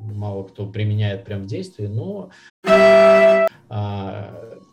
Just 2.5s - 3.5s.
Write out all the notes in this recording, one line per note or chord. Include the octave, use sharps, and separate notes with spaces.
G3 E5